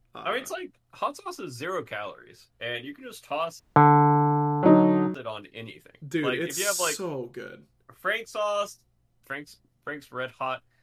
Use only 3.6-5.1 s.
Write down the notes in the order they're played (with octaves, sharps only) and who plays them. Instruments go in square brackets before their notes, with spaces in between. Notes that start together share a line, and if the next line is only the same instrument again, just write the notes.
[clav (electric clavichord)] D3
[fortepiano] F#3 D#4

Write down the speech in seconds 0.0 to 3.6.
Uh, I mean, it's like hot sauce is zero calories, and you can just toss